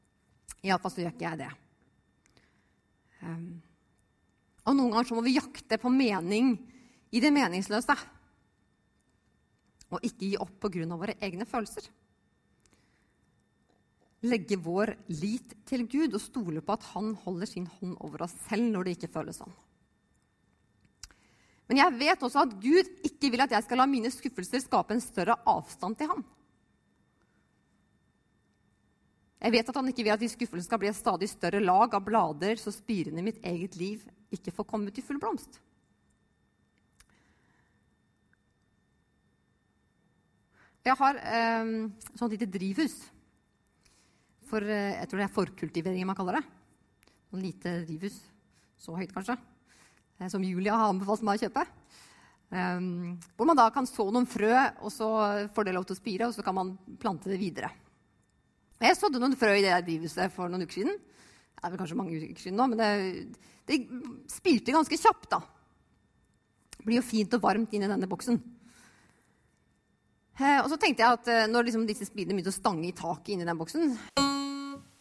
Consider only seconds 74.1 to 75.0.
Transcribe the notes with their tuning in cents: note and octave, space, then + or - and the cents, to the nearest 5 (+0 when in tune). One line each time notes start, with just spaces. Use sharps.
C#4 +10